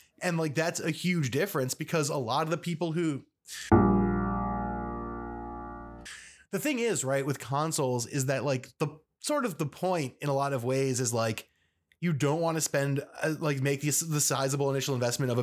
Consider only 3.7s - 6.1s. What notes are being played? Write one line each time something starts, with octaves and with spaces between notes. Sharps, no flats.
A#1 G3